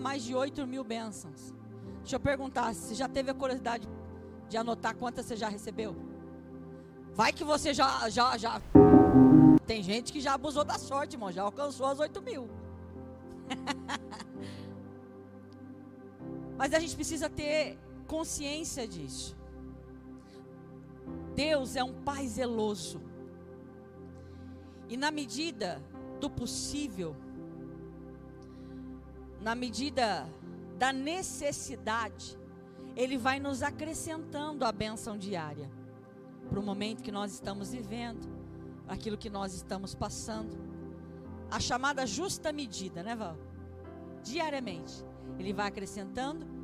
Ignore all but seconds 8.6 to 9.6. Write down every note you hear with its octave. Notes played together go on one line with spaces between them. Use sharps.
E2
E2
C3
D#3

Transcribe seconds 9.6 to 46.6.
Tem gente que já abusou da sorte, irmão. Já alcançou as 8 mil. Mas a gente precisa ter consciência disso. Deus é um pai zeloso. E na medida do possível, na medida da necessidade, Ele vai nos acrescentando a bênção diária para o momento que nós estamos vivendo, aquilo que nós estamos passando. A chamada justa medida, né, Val? Diariamente. Ele vai acrescentando